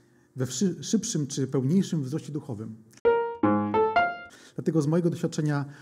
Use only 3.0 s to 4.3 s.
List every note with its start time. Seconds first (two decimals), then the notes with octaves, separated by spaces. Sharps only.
3.05 A#4
3.43 G#2
3.74 A4
3.96 F5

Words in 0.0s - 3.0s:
we szybszym czy pełniejszym wzroście duchowym.